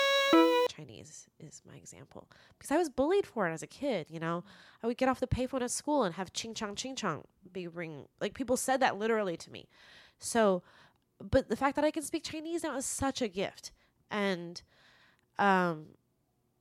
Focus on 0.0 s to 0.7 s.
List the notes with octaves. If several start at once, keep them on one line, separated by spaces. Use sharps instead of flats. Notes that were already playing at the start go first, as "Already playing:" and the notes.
Already playing: C#5
E4 B4